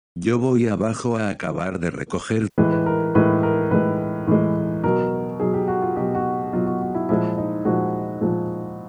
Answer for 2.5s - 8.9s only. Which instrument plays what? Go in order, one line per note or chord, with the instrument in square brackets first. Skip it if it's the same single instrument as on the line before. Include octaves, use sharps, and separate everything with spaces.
[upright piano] A2 E3 G#3 B4
B4
A#4
A2 E3 G#3 B4
A#4
A2 E3 G#3 B4
A2 E3 G#3
B2 F#3 A#4
B2 F#3 G#4
G4
F#4
F4
B2 F#3 G4
F#4
B2 F#3 F4
F#4
F#4
E4
A#2 F3 G#3 E4
D#4
A#2 F3 G#3 F#4
A#2 F3 G#3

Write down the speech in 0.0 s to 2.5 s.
Yo voy abajo a acabar de recoger.